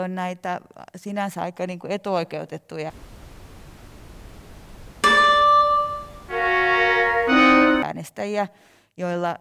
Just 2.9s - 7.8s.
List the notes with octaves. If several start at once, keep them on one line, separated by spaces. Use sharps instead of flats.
D5
C#4 F#4 A#4 F5
C4 D#4 E4 D5 F#5 D#6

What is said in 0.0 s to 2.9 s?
on näitä sinänsä aika niin kuin etuoikeutettuja